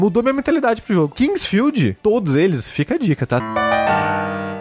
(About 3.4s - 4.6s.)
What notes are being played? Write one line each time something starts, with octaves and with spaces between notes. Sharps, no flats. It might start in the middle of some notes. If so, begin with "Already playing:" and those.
Already playing: A2
D5 F#5
D#5 G5
G2 D#3 F#5 A5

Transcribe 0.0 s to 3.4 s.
Mudou minha mentalidade pro jogo. Kingsfield, todos eles, fica a dica, tá?